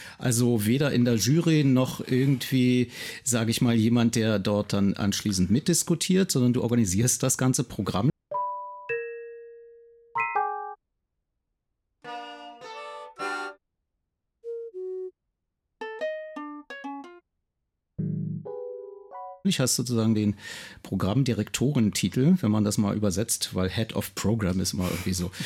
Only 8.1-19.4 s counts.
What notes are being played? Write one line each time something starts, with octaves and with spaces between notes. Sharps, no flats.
D5 B5
A#4 G#6 A#6 E7
A#5 C6 E6 B6 C7 D#7
G#4 G5 G#5 D6 G6
A#3 D4
B3 A4
D5
G3 B3 D4 F#4 G4 F6
A#4
F#4
A4
D#5
D4
C#5
C#4
F4
A2 D#3 F#3 G#3
G4 G#4 B4
C#5 F#5 B5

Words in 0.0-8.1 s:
Also weder in der Jury noch irgendwie, sage ich mal, jemand, der dort dann anschließend mitdiskutiert, sondern du organisierst das ganze Programm.